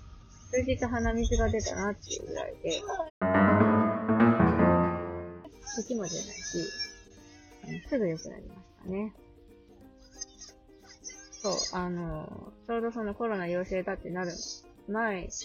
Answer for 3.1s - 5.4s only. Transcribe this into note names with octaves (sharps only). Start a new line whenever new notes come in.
F#2
G2
G#2
A2
A2
A#2
E2
F2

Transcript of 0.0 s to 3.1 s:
数日鼻水が出たなっていうぐらいで、